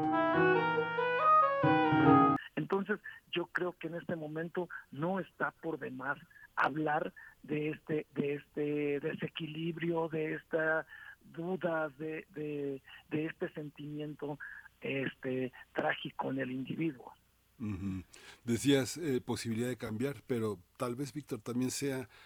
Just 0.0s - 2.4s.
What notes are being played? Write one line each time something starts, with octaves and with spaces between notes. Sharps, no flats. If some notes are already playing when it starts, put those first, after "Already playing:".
Already playing: D#3
E4
E3 F#4
A#4
A#4
B4
D#5
C#5
D#3 B4
A#4
D#3
C#3
D#3 G#4
D#3